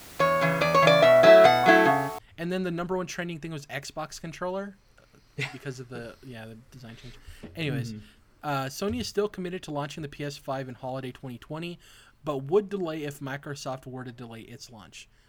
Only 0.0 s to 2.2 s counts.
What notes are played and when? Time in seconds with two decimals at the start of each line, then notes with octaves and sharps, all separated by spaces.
0.19 E2 C#5
0.41 C#3 E3
0.61 E2 D5
0.74 C#5
0.82 C#3 E3 D5
1.02 B2 E5
1.23 F#3 A3 E4 E5
1.44 B2 F#5
1.66 F#3 A3 E4
1.85 C#3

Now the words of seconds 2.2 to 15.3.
and then the number one trending thing was Xbox controller because of the yeah the design change. Anyways, mm-hmm. uh, Sony is still committed to launching the PS5 in holiday 2020, but would delay if Microsoft were to delay its launch.